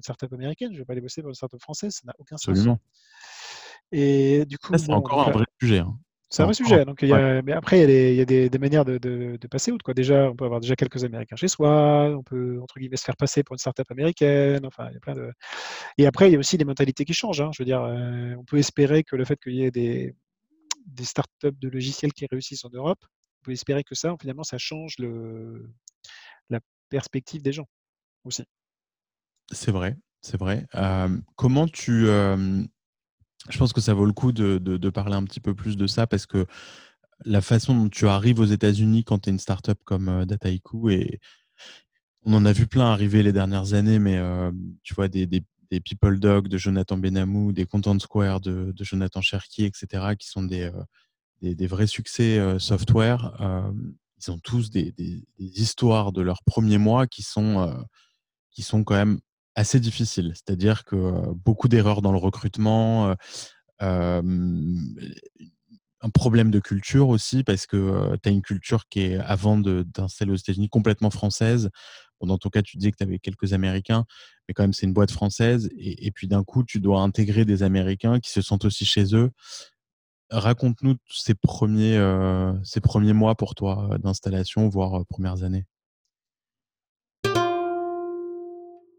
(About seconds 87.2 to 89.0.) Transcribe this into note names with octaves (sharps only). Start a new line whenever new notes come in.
G4
F4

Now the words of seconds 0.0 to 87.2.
startup américaine, je ne vais pas aller bosser pour une startup française, ça n'a aucun sens. Absolument. Et du coup, c'est encore un vrai sujet. Hein. C'est un vrai sujet. Donc, Mais après, il y a des, manières de, passer outre. Quoi. Déjà, on peut avoir déjà quelques Américains chez soi, on peut, entre guillemets, se faire passer pour une startup américaine. Enfin, il y a plein de... Et après, il y a aussi des mentalités qui changent. Hein. Je veux dire, euh, on peut espérer que le fait qu'il y ait des, des startups de logiciels qui réussissent en Europe, on peut espérer que ça, finalement, ça change le, la perspective des gens aussi. C'est vrai, c'est vrai. Euh, comment tu, euh, je pense que ça vaut le coup de, parler un petit peu plus de ça parce que la façon dont tu arrives aux États-Unis quand tu es une startup comme euh, Dataiku, et on en a vu plein arriver les dernières années, mais euh, tu vois, des, des, People Dog de Jonathan Benamou, des Content Square de, Jonathan Cherki, etc., qui sont des, euh, des, vrais succès software. ils ont tous des, histoires de leurs premiers mois qui sont qui sont quand même assez difficiles. C'est-à-dire que beaucoup d'erreurs dans le recrutement, un problème de culture aussi parce que tu as une culture qui est, avant d'installer aux États-Unis, complètement française. Dans ton cas, tu disais que tu avais quelques Américains, mais quand même, c'est une boîte française et puis d'un coup, tu dois intégrer des Américains qui se sentent aussi chez eux. Raconte-nous ces premiers, ces premiers mois pour toi d'installation, voire premières années.